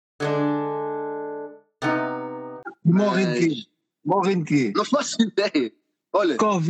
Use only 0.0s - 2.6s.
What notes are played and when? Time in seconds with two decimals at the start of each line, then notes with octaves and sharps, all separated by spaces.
0.20 D3 G#3 D4
1.82 C3 B3 D#4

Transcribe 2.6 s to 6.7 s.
Morrem de quê? Morrem de quê? Não faço ideia. Olha, Covid.